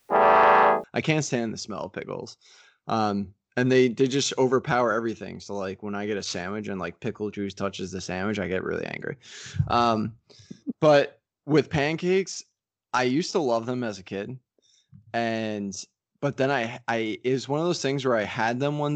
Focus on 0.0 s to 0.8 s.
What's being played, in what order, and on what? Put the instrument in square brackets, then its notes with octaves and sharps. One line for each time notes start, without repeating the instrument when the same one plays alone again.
[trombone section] E2 G3 A3 G#4